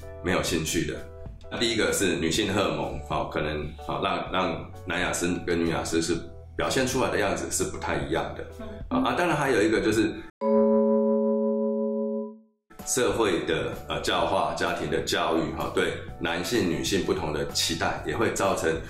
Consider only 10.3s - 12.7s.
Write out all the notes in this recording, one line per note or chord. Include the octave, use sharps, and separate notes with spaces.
A3 G#4 C#5 B5